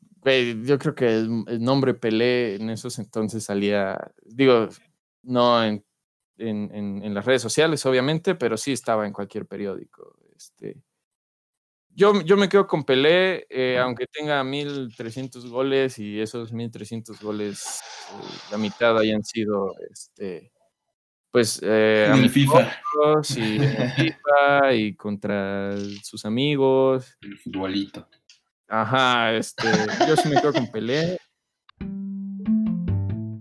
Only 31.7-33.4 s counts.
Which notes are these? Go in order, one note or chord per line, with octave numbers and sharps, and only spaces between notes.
G3
A3
F3
G2
A2